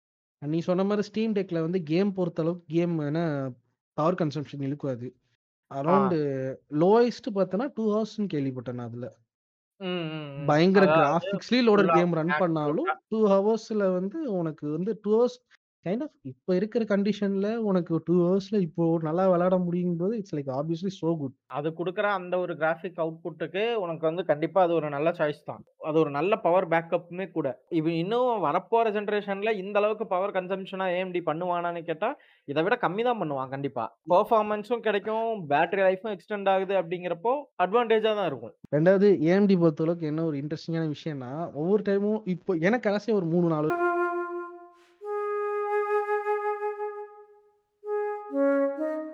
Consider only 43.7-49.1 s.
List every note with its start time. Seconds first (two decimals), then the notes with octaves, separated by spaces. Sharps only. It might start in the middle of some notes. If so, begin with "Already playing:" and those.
Already playing: F4
45.02 G#4
47.84 G#4
48.31 C#4
48.77 D#4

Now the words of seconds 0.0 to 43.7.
நீ சொன்ன மாரி ஸ்டீம் டெக்ல வந்து கேம் பொறுத்த அளவுக்கு கேம் பவர் கன்சம்ப்ஷன் இழுக்கும் அது. ஆ. அரவுண்ட் லோயஸ்ட் பார்த்தன்னா 2 ஹவர்ஸ்ன்னு கேள்விப்பட்டேன் நான் அதுல. பயங்கர கிராபிக்ஸ்லயே லோடட் ஃபுல்லா கேம் ரன் பண்ணாலும் 2 ஹவர்ஸ்ல வந்து உனக்கு வந்து 2 ஹவர்ஸ் கைண்ட் ஆஃப் இப்ப இருக்கிற கண்டிஷன்ல உனக்கு 2 ஹவர்ஸ்ல இப்போ நல்லா விளையாட முடியும்போது it's like obviously so good. அது குடுக்குற அந்த ஒரு கிராஃபிக் அவுட்புட்டுக்கு உனக்கு வந்து கண்டிப்பா அது ஒரு நல்ல சாய்ஸ் தான். அது ஒரு நல்ல பவர் பேக்கப்புமே கூட. இது இன்னும் வரப்போற ஜெனரேஷன்ல இந்த அளவுக்கு பவர் கன்சம்ப்ஷனா ஏஎம்டி பண்ணுவானான்னு கேட்டா, இத விட கம்மி தான் பண்ணுவான் கண்டிப்பா. பெர்ஃபார்மன்ஸும் கிடைக்கும், பேட்டரி லைஃப்பும் எக்ஸ்டெண்ட் ஆகுது அப்படிங்கிறப்போ அட்வான்டேஜா தான் இருக்கும். 2வது ஏஎம்டி பொறுத்தளவுக்கு என்ன ஒரு இன்ட்ரஸ்டிங்கான விஷயம்னா, ஒவ்வொரு டைமும் இப்போ எனக்கு கடைசியா ஒரு 3, 4